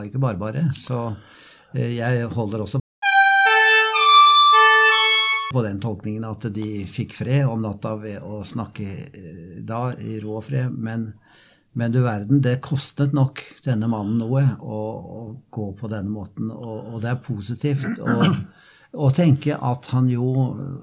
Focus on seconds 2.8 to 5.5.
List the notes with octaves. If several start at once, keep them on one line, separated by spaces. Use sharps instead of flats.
G5
A4
D6
A4
C#6